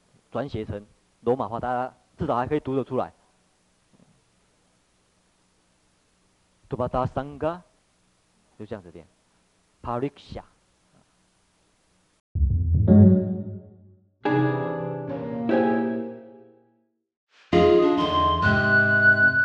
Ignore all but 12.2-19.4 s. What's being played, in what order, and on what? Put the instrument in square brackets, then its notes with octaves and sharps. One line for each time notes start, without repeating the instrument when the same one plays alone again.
[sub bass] C#2
E2
G#2
[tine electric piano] G2 F#3 G#3
[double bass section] C3 E3 [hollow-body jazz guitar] D4 G#4 [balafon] D#4
[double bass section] A#2 A#3 [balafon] C#4 C#5
[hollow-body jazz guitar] E4 G4 G#5 [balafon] G#4 C5 C#5
[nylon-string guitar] D#4 F4 [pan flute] G#4
[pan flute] D4
[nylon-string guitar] E2 D3 D#4 [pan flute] C6
[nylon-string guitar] G#2 C3 [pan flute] F#6